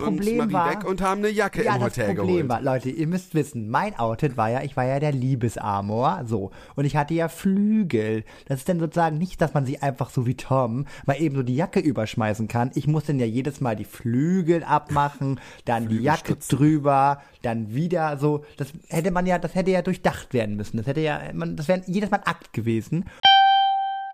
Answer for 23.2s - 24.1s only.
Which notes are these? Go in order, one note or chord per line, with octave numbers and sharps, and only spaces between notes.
G5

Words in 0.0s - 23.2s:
Nils und Marie war- weg und haben eine Jacke Ja, im das Hotel Problem geholt. war, Leute, ihr müsst wissen, mein Outfit war ja, ich war ja der Liebesamor, so. Und ich hatte ja Flügel. Das ist dann sozusagen nicht, dass man sich einfach so wie Tom mal eben so die Jacke überschmeißen kann. Ich muss dann ja jedes Mal die Flügel abmachen, dann die Jacke drüber, dann wieder so. Das hätte man ja, das hätte ja durchdacht werden müssen. Das hätte ja, man, das wäre jedes Mal ein Akt gewesen.